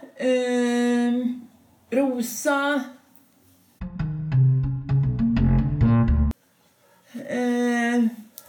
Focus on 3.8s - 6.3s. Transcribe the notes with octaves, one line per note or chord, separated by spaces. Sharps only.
F3
D#3
C3
C#4
C#3
B1
A#3
F1
D3
A#2
D2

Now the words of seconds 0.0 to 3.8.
Eh, Rosa.